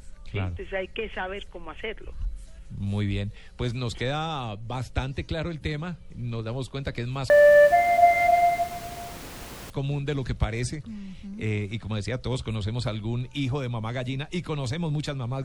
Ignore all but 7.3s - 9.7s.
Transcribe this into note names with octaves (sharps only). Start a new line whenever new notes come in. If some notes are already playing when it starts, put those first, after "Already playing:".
Already playing: D5
F5
F5
F5